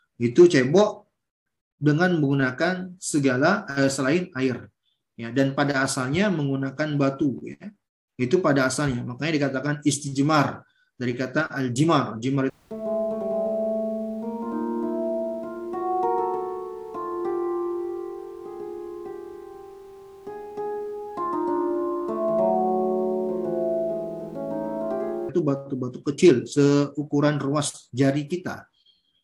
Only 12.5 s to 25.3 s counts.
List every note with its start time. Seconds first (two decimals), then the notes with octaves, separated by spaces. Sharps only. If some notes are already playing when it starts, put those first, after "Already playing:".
12.71 A3
12.85 G#3
13.11 A3
13.20 G3
13.31 G#3
13.46 A3
14.22 A#3
14.42 F4
14.51 D#4
14.83 E4
15.43 F4
15.73 F#4
16.03 A#4
16.18 A4
16.34 A4
16.94 F4
17.25 G4
18.45 G#4
18.60 G#4
19.05 G4
20.27 G#4
20.57 G#4
21.17 F4
21.33 D#4
21.47 D4
22.08 A3
22.28 E3
22.38 F#3
23.29 F3
23.44 E3
23.89 G#3
24.20 A3
24.35 C#4
24.51 D#4
24.65 E4
24.81 F4
24.90 G4
25.00 G#4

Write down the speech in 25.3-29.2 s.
itu batu-batu kecil seukuran ruas jari kita.